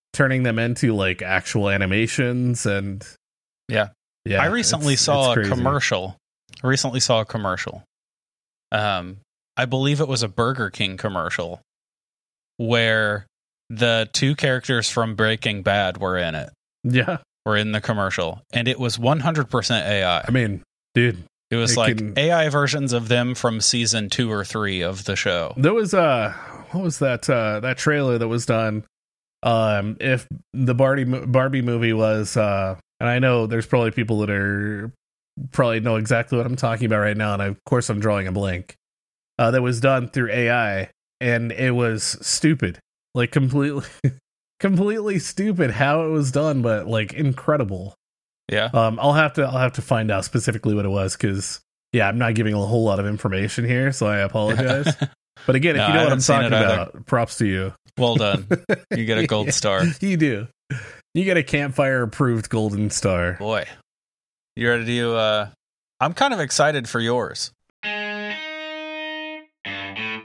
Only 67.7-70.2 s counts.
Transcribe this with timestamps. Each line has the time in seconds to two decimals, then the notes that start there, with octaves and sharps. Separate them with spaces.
67.84 G#3
68.30 D#4
69.66 G2
69.97 A2